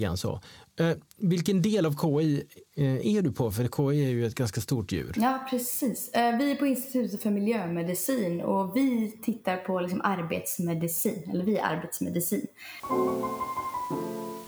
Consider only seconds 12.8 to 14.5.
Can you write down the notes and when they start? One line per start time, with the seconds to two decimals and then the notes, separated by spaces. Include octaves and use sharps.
12.83 C#6
12.89 B2 F#3 A3 C4 C6
13.07 C#6
13.23 C6
13.40 C6
13.57 C6
13.74 B5
13.90 C#3 F3 A3